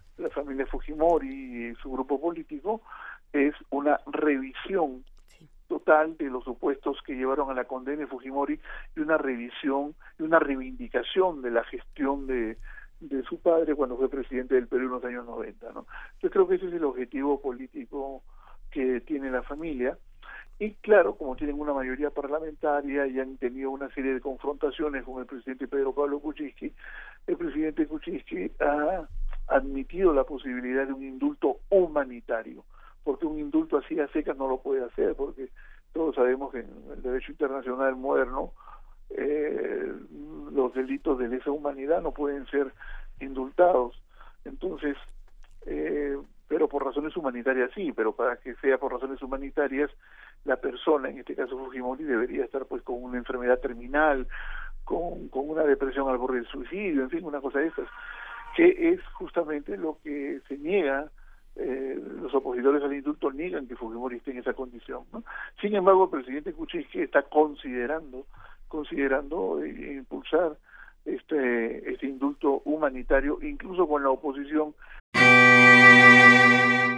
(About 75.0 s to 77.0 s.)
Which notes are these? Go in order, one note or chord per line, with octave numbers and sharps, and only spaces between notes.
B2 G4